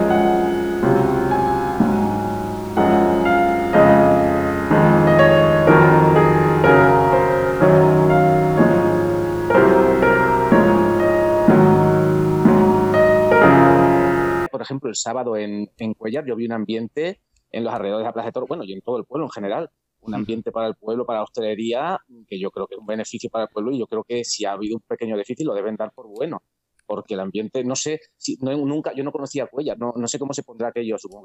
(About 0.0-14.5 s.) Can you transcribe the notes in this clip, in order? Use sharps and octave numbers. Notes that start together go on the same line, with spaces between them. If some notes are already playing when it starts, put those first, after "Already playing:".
Already playing: F#2 F3 G#3
F#5
C#2 C3 F#3
G#5
G#2 F#3
F#2 F3 G#3 F#5
F5
F2 C#3 G#3 D#5
F2 D#3 G#3
D#5
C#5
F2 D#3 F#3 A#4
G#4
F#2 C#3 F#3 A#4
C5
F#2 D#3 F#3 C#5
F5
G#2 F3 G#3 C#5
A#4
C2 C3 F#3 C5
A#4
G#2 F3 G#3 C#5
D#5
G#2 D#3 F#3
G#2 F#3
D#5
A#4
F#2 C#3 F3 G#4